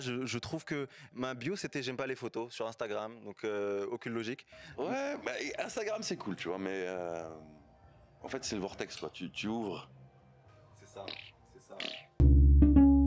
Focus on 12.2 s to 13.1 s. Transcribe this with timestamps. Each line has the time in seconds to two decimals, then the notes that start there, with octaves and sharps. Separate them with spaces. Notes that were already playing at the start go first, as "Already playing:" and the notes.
Already playing: C#2 B2 D4
12.62 D4
12.76 C#4